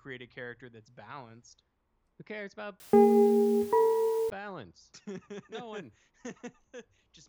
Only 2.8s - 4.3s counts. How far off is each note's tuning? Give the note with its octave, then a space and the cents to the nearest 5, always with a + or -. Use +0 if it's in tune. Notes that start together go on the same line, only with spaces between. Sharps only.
A#3 -45 G#4 -35
A4 +35 B5 -40